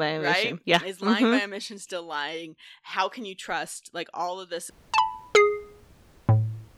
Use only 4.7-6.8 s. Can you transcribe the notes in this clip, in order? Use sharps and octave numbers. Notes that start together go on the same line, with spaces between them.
A5 B5
G#4 D#6 C7
A2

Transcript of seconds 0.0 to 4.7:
Lying by omission. Right? Yeah. is lying Mhm. by omission still lying? How can you trust? Like, all of this